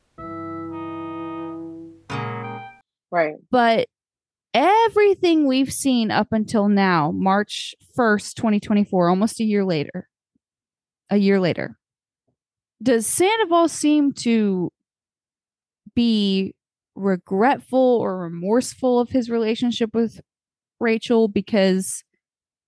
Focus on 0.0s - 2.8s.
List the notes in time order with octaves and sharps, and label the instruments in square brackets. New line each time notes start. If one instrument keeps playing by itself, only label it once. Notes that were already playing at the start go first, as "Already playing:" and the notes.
[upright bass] G2 C#3 [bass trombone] E3 [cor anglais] E5
[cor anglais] D#4
[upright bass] A#2 F4 [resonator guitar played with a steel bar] C#3 G#3 A#3 [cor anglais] F#3
[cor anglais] G5